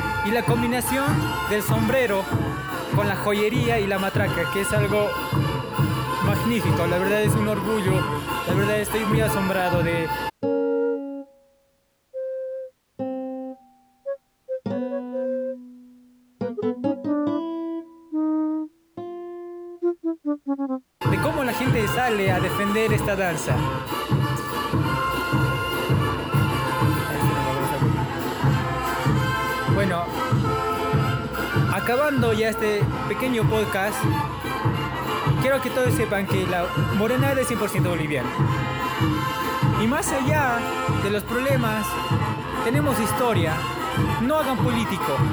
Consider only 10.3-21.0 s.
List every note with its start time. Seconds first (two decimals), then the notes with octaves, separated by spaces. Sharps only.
10.43 C#4 A#4
12.14 C5
12.99 C4
14.06 C#5
14.49 C5
14.66 A#3
14.70 B3 C#5
14.80 C5
14.90 C#5
15.13 C5
16.41 A#3 B4
16.57 G#4
16.62 B3 A4
16.83 C#4 D#4
17.04 D4 D#4
17.27 E4
18.12 D#4
18.97 F4
19.82 F4
20.03 E4
20.25 D4
20.46 C#4
20.58 C#4
20.68 C4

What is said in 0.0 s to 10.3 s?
y la combinación del sombrero con la joyería y la matraca, que es algo magnífico, la verdad es un orgullo, la verdad estoy muy asombrado de,